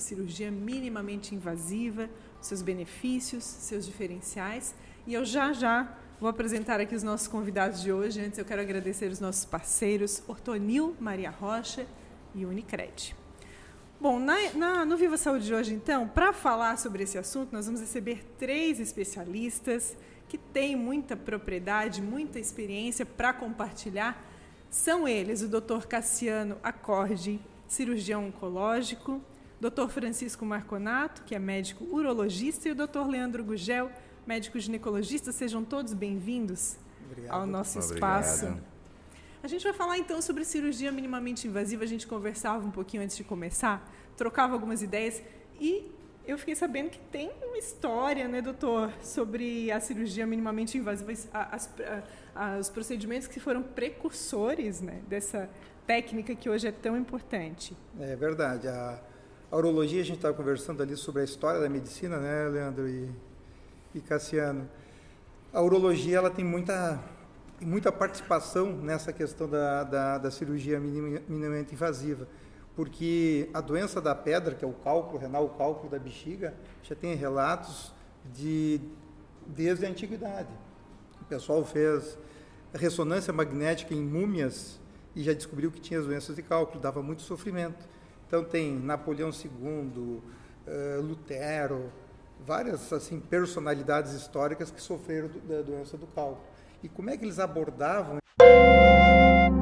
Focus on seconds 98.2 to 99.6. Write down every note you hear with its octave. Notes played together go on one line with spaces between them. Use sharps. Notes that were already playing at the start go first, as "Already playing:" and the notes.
C#2 F#3 C4 B4 C5 F5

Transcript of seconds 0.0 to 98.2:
a cirurgia minimamente invasiva, seus benefícios, seus diferenciais. E eu já já vou apresentar aqui os nossos convidados de hoje. Antes eu quero agradecer os nossos parceiros Ortonil, Maria Rocha e Unicred. Bom, na, na, no Viva Saúde de hoje, então, para falar sobre esse assunto, nós vamos receber três especialistas que têm muita propriedade, muita experiência para compartilhar. São eles o Dr. Cassiano Acorde, cirurgião oncológico, Dr. Francisco Marconato, que é médico urologista, e o Dr. Leandro Gugel, médico ginecologista. Sejam todos bem-vindos ao nosso Obrigado. espaço. A gente vai falar então sobre cirurgia minimamente invasiva. A gente conversava um pouquinho antes de começar, trocava algumas ideias e eu fiquei sabendo que tem uma história, né, doutor, sobre a cirurgia minimamente invasiva, as, as, os procedimentos que foram precursores né, dessa técnica que hoje é tão importante. É verdade. A, a urologia, a gente estava conversando ali sobre a história da medicina, né, Leandro e, e Cassiano. A urologia ela tem muita, muita participação nessa questão da, da, da cirurgia minimamente invasiva porque a doença da pedra, que é o cálculo renal, o cálculo da bexiga, já tem relatos de desde a antiguidade. O pessoal fez ressonância magnética em múmias e já descobriu que tinha as doenças de cálculo, dava muito sofrimento. Então tem Napoleão II, eh, Lutero, várias assim personalidades históricas que sofreram da doença do cálculo. E como é que eles abordavam